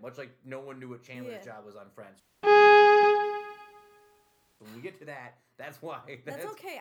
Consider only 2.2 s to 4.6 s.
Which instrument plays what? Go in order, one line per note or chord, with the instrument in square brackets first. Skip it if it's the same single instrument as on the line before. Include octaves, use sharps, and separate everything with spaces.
[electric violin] G#4